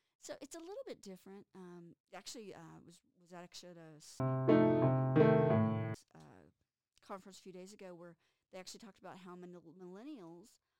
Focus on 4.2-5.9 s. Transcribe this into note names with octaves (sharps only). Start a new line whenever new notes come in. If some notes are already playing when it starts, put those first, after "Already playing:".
Already playing: C3
F3 A3 D#4
C3
D#3 A3
A2